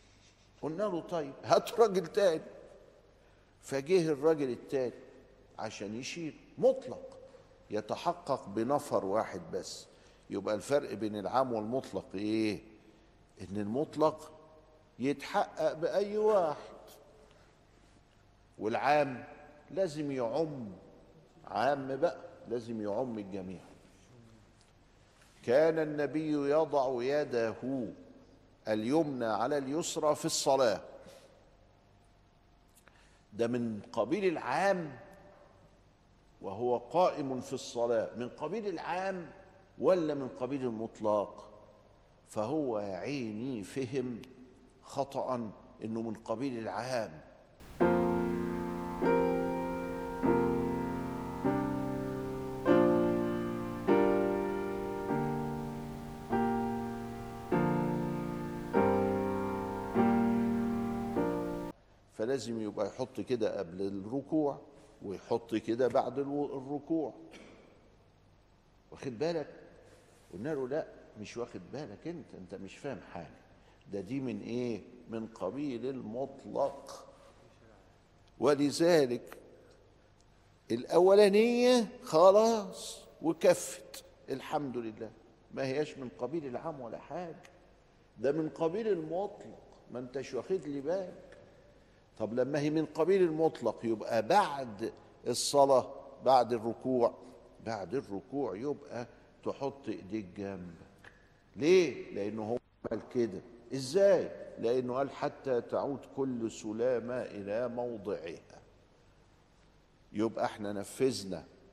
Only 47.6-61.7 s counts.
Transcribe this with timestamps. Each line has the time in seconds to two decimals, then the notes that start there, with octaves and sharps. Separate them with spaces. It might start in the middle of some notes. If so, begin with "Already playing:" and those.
47.80 F2 F3 A#3 F4 C5
49.02 F3 C4 G4 A#4
50.23 F2 C3 A#3 F4 A#4
51.44 C3 G3 D4
52.66 A#2 F3 D4 F4 C5
53.87 G3 D4 F4 A#4
55.08 D3 A#3 G4
56.30 A#2 A#3 G4
57.52 D3 F3 A#3
58.73 G2 G3 C4 A#4
59.95 A#2 G3 A#3 G4
61.16 F3 D4 A#4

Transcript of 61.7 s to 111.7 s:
فلازم يبقى يحط كده قبل الركوع ويحط كده بعد الركوع. واخد بالك؟ قلنا له لا مش واخد بالك انت انت مش فاهم حاجة. ده دي من إيه؟ من قبيل المطلق. ولذلك الأولانية خلاص وكفت الحمد لله. ما هياش من قبيل العام ولا حاجة. ده من قبيل المطلق. ما انتش واخد لي بالك؟ طب لما هي من قبيل المطلق يبقى بعد الصلاة بعد الركوع بعد الركوع يبقى تحط إيديك جنبك. ليه؟ لأنه هو عمل كده. إزاي؟ لأنه قال حتى تعود كل سلامة إلى موضعها. يبقى إحنا نفذنا